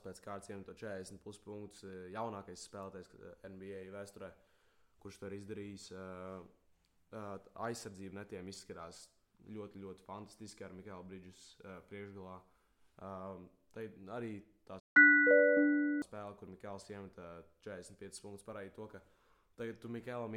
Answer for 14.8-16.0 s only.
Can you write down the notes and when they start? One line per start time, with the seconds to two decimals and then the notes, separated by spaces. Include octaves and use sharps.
14.96 D4 F#6 B6
15.27 B4 D5
15.57 D4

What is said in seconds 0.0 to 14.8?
pēc kārtas, iemetot 40 plus punktus. Eh, jaunākais spēlētājs eh, NBA vēsturē, kurš to ir izdarījis. Eh, aizsardzība netiem izskatās ļoti, ļoti fantastiski ar Mikālu Brīdžus priekšgalā. Tā arī tā